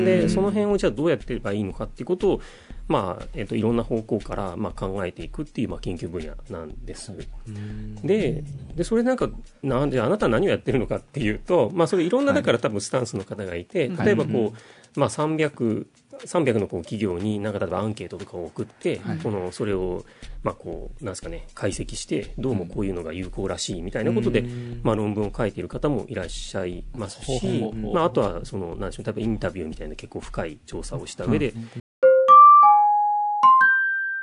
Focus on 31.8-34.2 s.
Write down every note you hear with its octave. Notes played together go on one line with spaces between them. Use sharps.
C5
D6
G#5
C6
G6